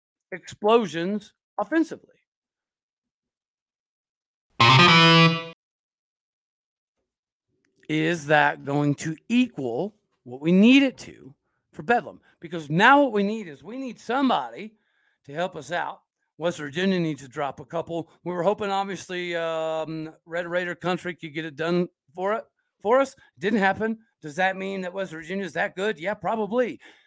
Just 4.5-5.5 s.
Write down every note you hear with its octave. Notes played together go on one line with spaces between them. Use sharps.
A#2
C3
F3
E3